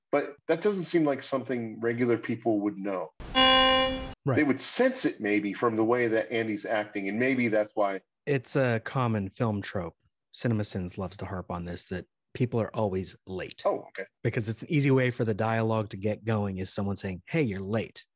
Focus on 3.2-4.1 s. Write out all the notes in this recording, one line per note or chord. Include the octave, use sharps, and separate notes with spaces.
C4